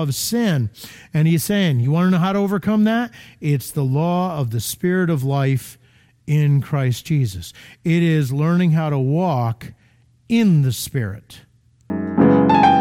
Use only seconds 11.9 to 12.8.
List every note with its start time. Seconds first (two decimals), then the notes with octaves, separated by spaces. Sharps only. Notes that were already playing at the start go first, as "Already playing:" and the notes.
Already playing: F#2 D#3 G#3
12.18 F#2 C#3 E3 G#3 B3
12.49 A5
12.54 G#5
12.63 G5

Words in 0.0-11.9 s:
of sin. And he's saying, You want to know how to overcome that? It's the law of the Spirit of life in Christ Jesus. It is learning how to walk in the Spirit.